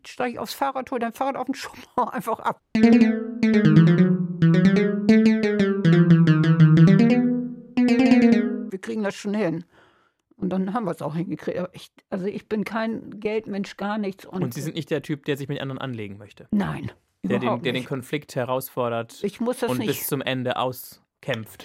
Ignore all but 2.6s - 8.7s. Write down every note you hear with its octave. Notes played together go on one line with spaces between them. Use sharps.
A3
A#3
B3
A3
A3
G#3
D#3
E3
F3
F#3
E3
F#3
G3
G#3
A3
A3
G#3
G3
E3
F3
E3
D#3
E3
D#3
E3
G3
A#3
B3
B3
A#3
C4
A#3
B3
A#3
G#3